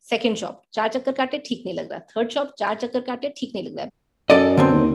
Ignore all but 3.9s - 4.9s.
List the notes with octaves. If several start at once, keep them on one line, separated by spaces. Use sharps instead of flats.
F#2 A4 D5 D#5
D3 B3 C4
D#2